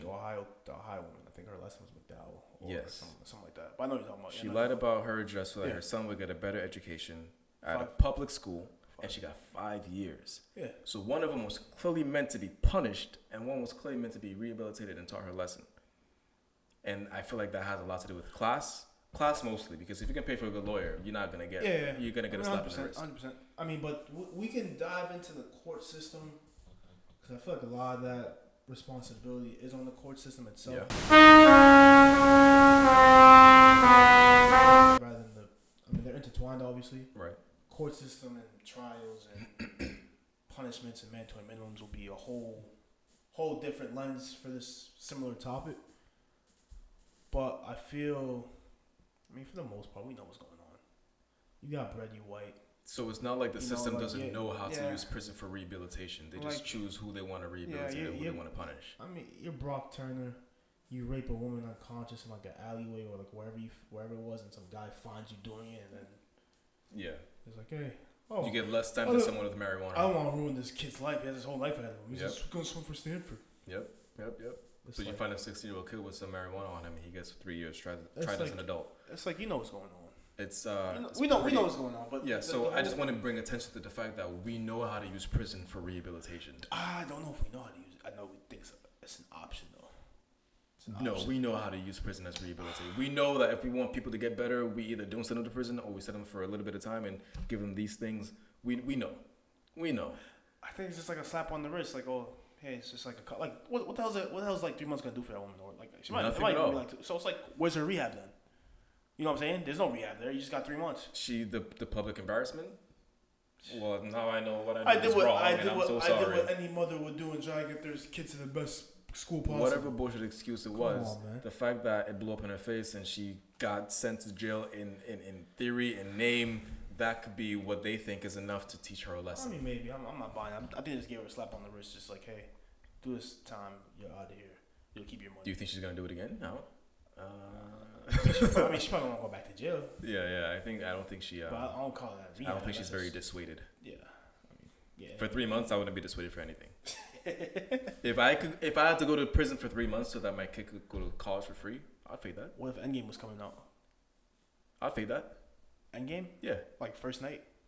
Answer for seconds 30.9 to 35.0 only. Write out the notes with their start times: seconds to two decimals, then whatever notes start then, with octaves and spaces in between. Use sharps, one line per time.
31.11 D#4
31.46 C#4
32.14 C#4
32.81 C4
33.83 B3
34.51 C4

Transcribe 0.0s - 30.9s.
The Ohio, the Ohio woman. I think her last name was McDowell. Or Yes. Something, something like that. But I know you're talking about. She Yeah, lied about her address so that Yeah. her son would get a better education at a public school, Five. and she got five years. about. So one of them was clearly meant to be punished, and one was clearly meant to be rehabilitated and taught her lesson. And I feel like that has a lot to do with class, class mostly, because if you can pay for a good lawyer, you're not gonna get, Yeah, yeah. you're gonna get a slap in the 100%, wrist. 100%. I mean, but w- we can dive into the court system because I feel like a lot of that responsibility is on the court system itself